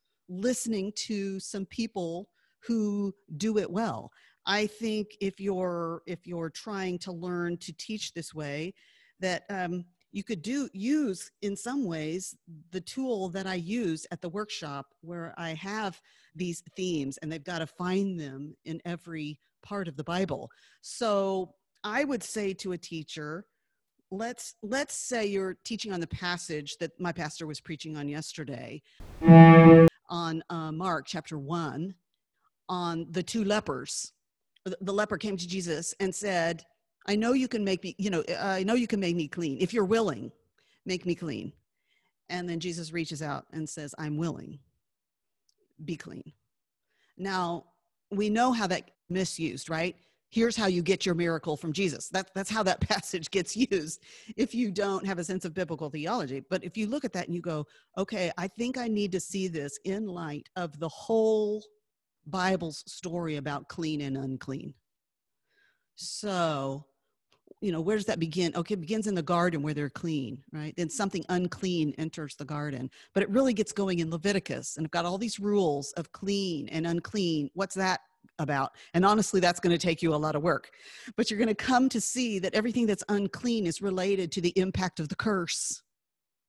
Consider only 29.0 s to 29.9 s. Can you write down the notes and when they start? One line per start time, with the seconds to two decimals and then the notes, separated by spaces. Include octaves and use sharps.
29.23 E3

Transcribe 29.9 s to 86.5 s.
on uh, Mark chapter 1 on the two lepers. The leper came to Jesus and said, I know you can make me, you know, I know you can make me clean if you're willing make me clean. And then Jesus reaches out and says, I'm willing, be clean. Now, we know how that misused, right? Here's how you get your miracle from Jesus. That, that's how that passage gets used if you don't have a sense of biblical theology. But if you look at that and you go, okay, I think I need to see this in light of the whole Bible's story about clean and unclean. So you know where does that begin? Okay it begins in the garden where they're clean right? Then something unclean enters the garden. But it really gets going in leviticus and i've got all these rules of clean and unclean. What's that about? And honestly that's going to take you a lot of work. But you're going to come to see that everything that's unclean is related to the impact of the curse.